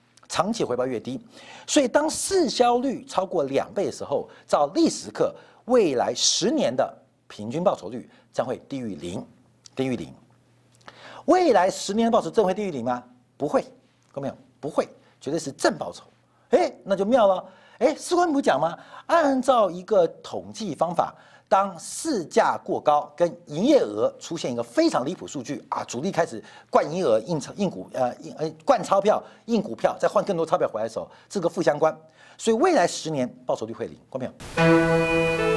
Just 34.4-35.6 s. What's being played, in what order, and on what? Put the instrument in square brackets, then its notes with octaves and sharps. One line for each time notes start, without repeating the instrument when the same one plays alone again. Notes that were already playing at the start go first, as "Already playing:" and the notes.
[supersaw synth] E3 [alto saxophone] B4
[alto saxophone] A4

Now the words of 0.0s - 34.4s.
长期回报越低。所以当市销率超过两倍的时候，照历史课，未来十年的平均报酬率将会低于零，低于零。未来十年的报酬真会低于零吗？不会，看没有？不会，绝对是正报酬。哎，那就妙了。哎，司官不讲吗？按照一个统计方法。当市价过高，跟营业额出现一个非常离谱数据啊，主力开始灌营业额、印钞、印股，呃，印呃灌钞票、印股票，再换更多钞票回来的时候，这个负相关，所以未来十年报酬率会零，关没有？